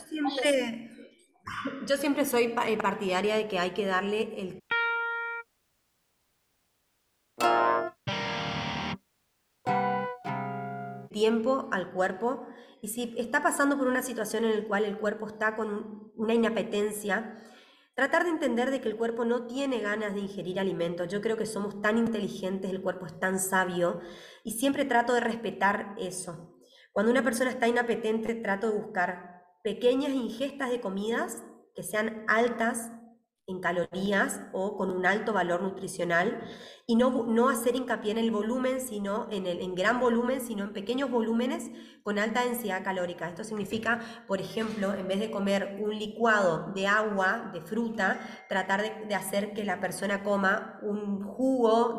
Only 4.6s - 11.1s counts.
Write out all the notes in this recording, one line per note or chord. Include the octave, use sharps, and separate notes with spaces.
A#4
G#1 A#2 F4 E5
G3 A#3
C3 G3 A#3 B4 F#5
C3 G3 G#3 F5